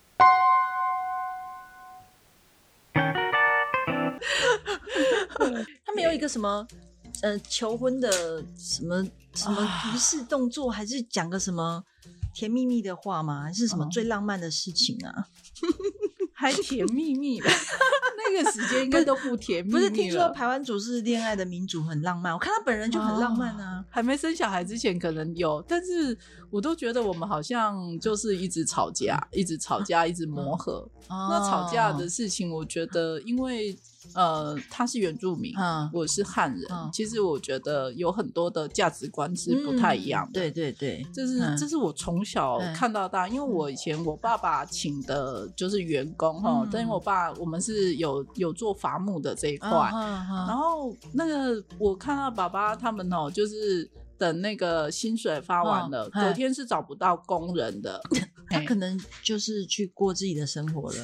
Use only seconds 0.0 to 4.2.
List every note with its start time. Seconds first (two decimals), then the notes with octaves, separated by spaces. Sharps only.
0.20 F#5 C6 C7
2.96 D#3 C#4 G5
3.15 F#4 A#4
3.32 A#4 D5 F#5 A5
3.74 C5
3.87 E3 C4 D4